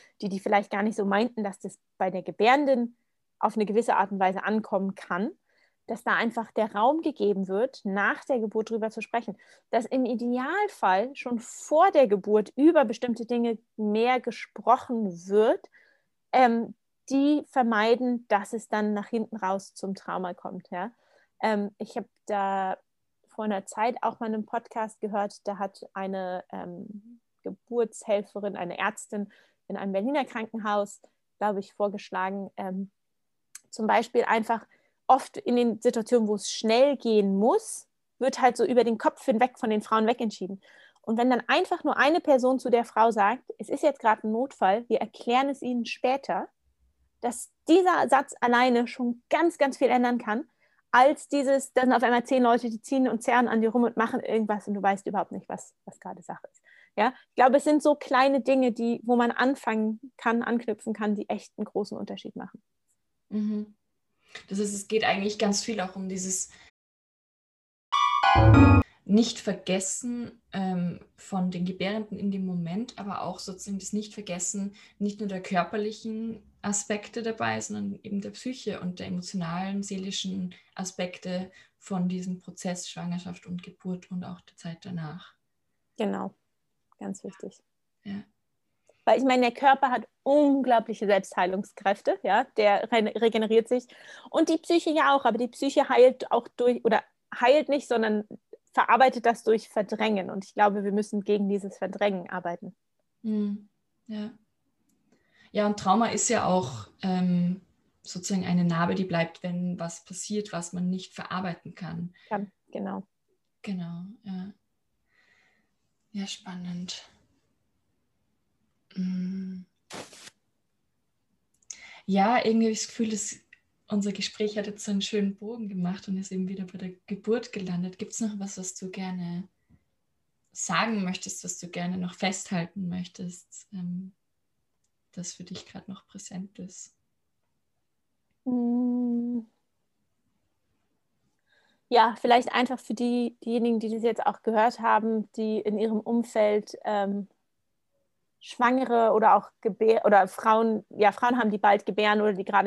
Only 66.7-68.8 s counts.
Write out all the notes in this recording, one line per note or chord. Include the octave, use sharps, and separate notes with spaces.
B5 C#6 D6
F5 G5 G#5 B5 C6 F#6
C#2 A2
E2 G2 C#4 A#4 D#6 D#7